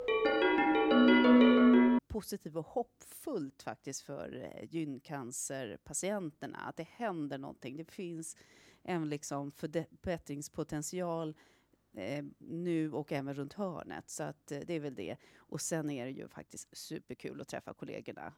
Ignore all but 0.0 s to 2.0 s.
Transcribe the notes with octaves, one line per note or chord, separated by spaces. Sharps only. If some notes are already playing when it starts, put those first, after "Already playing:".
Already playing: B4
A4
D#4 C#5
F#4
D#4
A4
B3 C#5
F#4 C#5
B3 B4
A4 C#5
B3
F#4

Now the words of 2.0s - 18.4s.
positivt och hoppfullt faktiskt för eh, gyncancerpatienterna. Att det händer någonting. Det finns en liksom förbättringspotential eh, nu och även runt hörnet. Så att, eh, det är väl det. Och sen är det ju faktiskt superkul att träffa kollegorna.